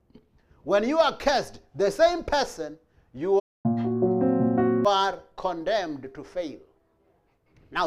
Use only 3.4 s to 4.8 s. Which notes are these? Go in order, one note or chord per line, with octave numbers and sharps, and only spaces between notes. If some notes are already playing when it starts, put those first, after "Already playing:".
A#2
F#4
F#3
C4
A#2
F#4